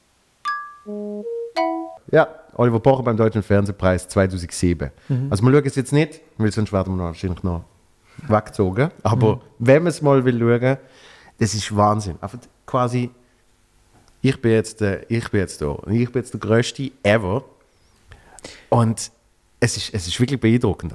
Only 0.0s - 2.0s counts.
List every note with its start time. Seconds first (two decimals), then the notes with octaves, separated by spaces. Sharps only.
0.45 D6 G#6
0.87 G#3
1.23 A#4
1.57 E4 E5 F#5 B5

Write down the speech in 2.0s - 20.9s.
Ja, Oliver Pocher beim Deutschen Fernsehpreis 2007. Also wir schauen es jetzt nicht, weil sonst werden wir wahrscheinlich noch weggezogen. Aber wenn man es mal will schauen, das ist Wahnsinn. Einfach quasi, ich bin jetzt, äh, ich bin jetzt da und ich bin jetzt der Größte ever. Und es ist, es ist wirklich beeindruckend.